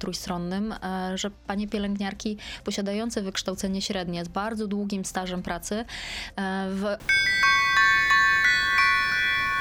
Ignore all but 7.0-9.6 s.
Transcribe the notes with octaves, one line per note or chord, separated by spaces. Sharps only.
G6 C#7
B6
C#6 G6
C#6 A6
C#6 A6
F#6 B6
C#6 D7
F#6